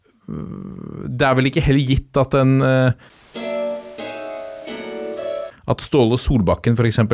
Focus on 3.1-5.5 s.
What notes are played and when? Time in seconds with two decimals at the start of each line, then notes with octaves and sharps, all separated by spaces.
3.34 F#3 A#3 D4 D5 E5
3.98 D#4 G#4 C#5 E5 F#5
4.67 F#2 A2 A#3 A4 D5 F#5
5.17 C#5 D5 E5